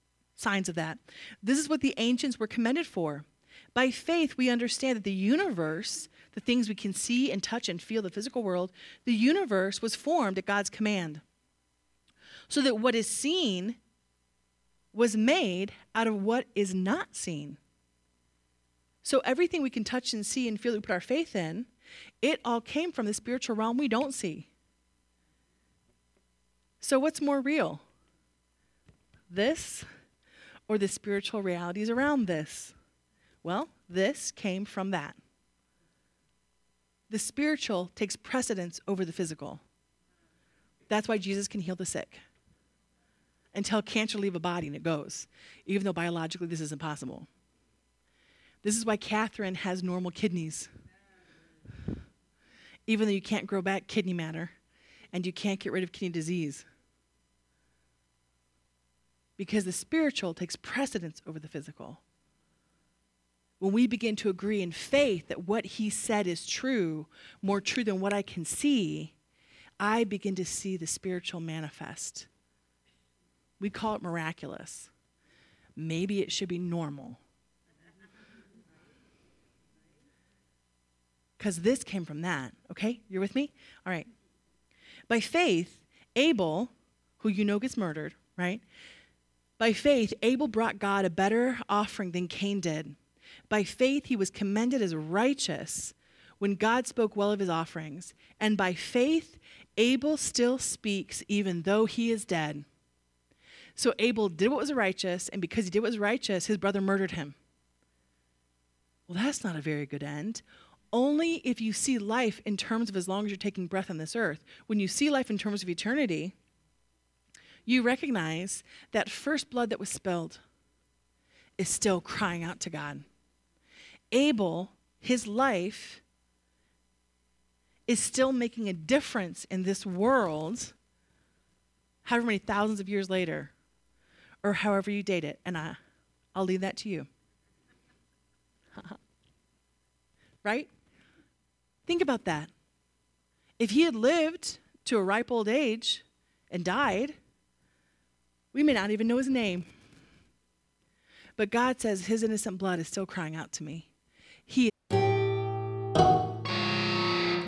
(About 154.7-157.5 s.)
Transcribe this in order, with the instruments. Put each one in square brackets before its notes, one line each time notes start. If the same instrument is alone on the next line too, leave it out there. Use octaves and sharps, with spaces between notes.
[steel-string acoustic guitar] A2 G4
[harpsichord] D#3 F#4
[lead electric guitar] F3 C#5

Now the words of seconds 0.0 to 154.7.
signs of that. This is what the ancients were commended for. By faith, we understand that the universe the things we can see and touch and feel, the physical world, the universe was formed at God's command. So that what is seen was made out of what is not seen. So everything we can touch and see and feel we put our faith in, it all came from the spiritual realm we don't see. So what's more real? This or the spiritual realities around this? Well, this came from that the spiritual takes precedence over the physical. That's why Jesus can heal the sick. Until cancer leave a body and it goes, even though biologically this is impossible. This is why Catherine has normal kidneys. Even though you can't grow back kidney matter and you can't get rid of kidney disease. Because the spiritual takes precedence over the physical when we begin to agree in faith that what he said is true, more true than what I can see, I begin to see the spiritual manifest. We call it miraculous. Maybe it should be normal. Because this came from that, okay? You're with me? All right. By faith, Abel, who you know gets murdered, right? By faith, Abel brought God a better offering than Cain did. By faith, he was commended as righteous when God spoke well of his offerings. And by faith, Abel still speaks even though he is dead. So Abel did what was righteous, and because he did what was righteous, his brother murdered him. Well, that's not a very good end. Only if you see life in terms of as long as you're taking breath on this earth. When you see life in terms of eternity, you recognize that first blood that was spilled is still crying out to God. Abel, his life, is still making a difference in this world, however many thousands of years later, or however you date it. And I, I'll leave that to you. right? Think about that. If he had lived to a ripe old age and died, we may not even know his name. But God says his innocent blood is still crying out to me. He